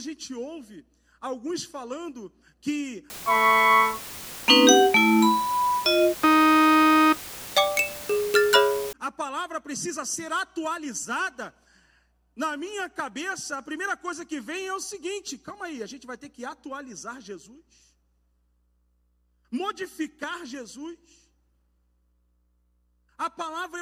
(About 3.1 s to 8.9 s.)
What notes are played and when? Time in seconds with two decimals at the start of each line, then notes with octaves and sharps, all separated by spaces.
3.28 A3 E5 B5 C#6
4.48 A#3 C4 C#4 D#4 B4
4.67 G4 F#5
4.94 A3 E4
5.22 B5
5.86 F4 D#5
6.24 D#4
7.57 D5 G5 D6 C#7
7.77 C#7 E7
8.09 G#4
8.34 G#4 F6 A6
8.53 G#4 C#5 E5 B5 F6 F#6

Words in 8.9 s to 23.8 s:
a palavra precisa ser atualizada, na minha cabeça a primeira coisa que vem é o seguinte: calma aí, a gente vai ter que atualizar Jesus, modificar Jesus. A palavra